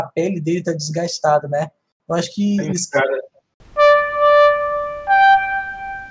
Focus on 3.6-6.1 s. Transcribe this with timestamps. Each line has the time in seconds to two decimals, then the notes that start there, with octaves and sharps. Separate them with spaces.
3.78 D5
4.21 D5
5.09 G5